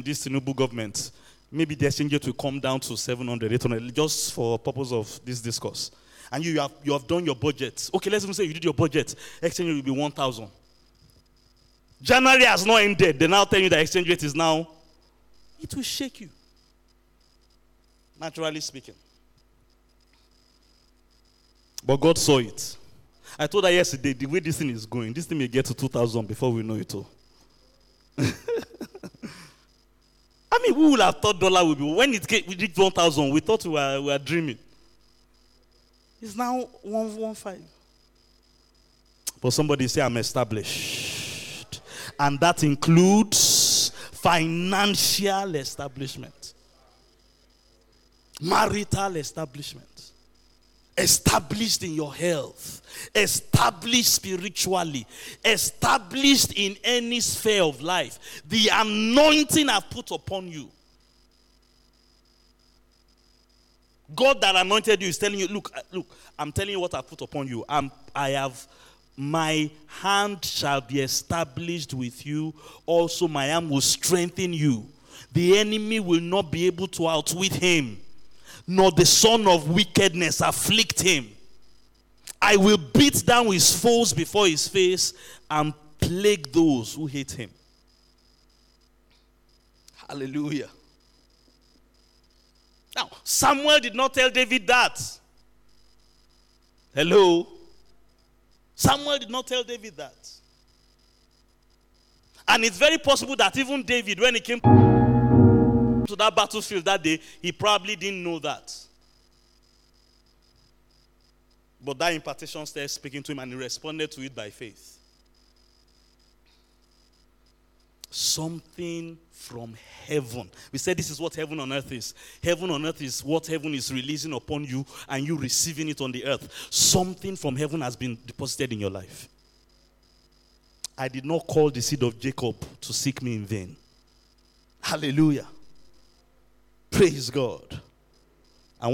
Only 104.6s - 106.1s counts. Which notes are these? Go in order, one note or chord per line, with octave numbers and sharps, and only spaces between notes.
B1 B2 A#3 G#5
B1 B2 A#3